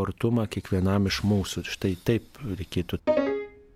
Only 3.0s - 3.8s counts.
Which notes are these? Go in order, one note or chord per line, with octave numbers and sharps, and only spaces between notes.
D#4
C#4
G#4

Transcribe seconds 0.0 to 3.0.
artumą kiekvienam iš mūsų. Štai taip reikėtų